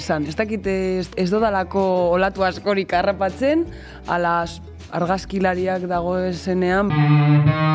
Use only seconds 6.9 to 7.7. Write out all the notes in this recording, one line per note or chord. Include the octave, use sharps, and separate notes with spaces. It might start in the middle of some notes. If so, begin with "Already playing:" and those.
Already playing: D3
D#3